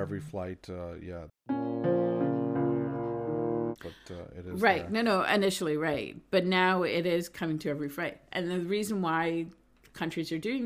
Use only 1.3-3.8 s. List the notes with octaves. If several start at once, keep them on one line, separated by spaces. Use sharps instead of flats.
A#2 C#4
F3
C#3
C#2
A#2 A#3
D#3